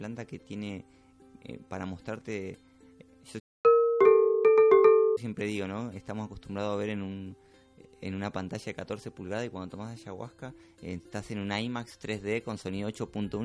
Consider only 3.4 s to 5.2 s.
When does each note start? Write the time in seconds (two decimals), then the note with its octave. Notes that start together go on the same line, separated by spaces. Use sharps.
3.65 A#4
4.00 G4
4.05 A4
4.45 A4
4.58 A4
4.72 G4
4.84 A4